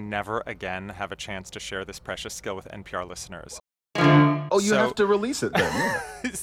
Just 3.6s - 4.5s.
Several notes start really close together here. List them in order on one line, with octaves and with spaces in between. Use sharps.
G#3 F3 D3 A3